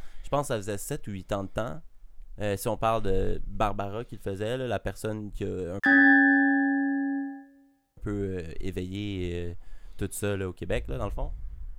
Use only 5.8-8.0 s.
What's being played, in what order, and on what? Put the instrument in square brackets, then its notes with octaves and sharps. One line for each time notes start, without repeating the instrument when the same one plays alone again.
[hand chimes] C#4 G#6 A6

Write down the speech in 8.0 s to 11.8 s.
peu euh, éveillé euh, tout ça là, au Québec, là, dans le fond.